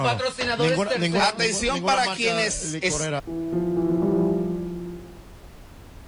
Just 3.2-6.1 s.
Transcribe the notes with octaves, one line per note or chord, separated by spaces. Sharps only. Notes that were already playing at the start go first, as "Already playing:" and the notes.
E3
F3
E3
F3
E3 G3
F3